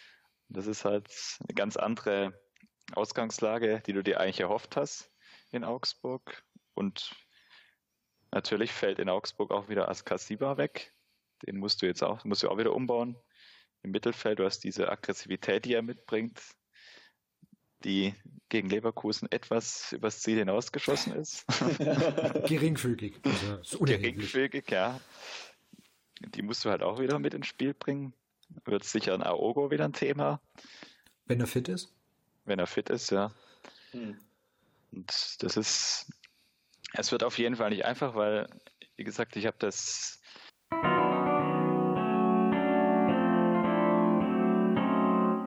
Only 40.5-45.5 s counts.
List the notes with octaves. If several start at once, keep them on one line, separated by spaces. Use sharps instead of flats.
E4
D#3 F#3 B3 D#4 F4
D4 E4
C#4 D#4
D4
D#3 F#3 B3 C#4
F#3 A3 C#4
F#3 A3 C#4 D4
F3 A3 C4
F4
F3 A3 C4 D4 E4
F#3 A3 C4
F#3 A3 C4 C#4 D#4